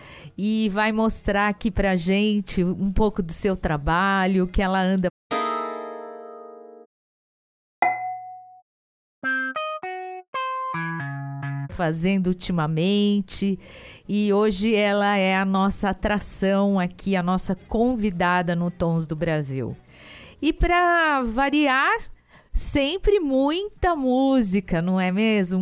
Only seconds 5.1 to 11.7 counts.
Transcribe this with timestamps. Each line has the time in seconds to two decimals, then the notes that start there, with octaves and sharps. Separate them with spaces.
5.31 A#3 D#4 E4 G#4 A4
7.82 F#5
9.23 C4
9.56 D#5
9.83 F#4
10.34 C5
10.74 E3
11.00 C#3
11.43 C#3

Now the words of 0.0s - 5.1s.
e vai mostrar aqui pra gente um pouco do seu trabalho, o que ela anda